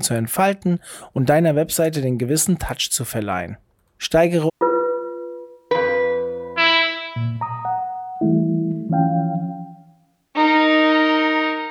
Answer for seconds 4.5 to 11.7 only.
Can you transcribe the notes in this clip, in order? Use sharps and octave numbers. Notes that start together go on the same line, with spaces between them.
F4 B4
F2 B4
E4
A#2
A#5 D#6
F#5
E3 G3 A3 E4
E3 F3 C#4 F5 G5
D#4 A#4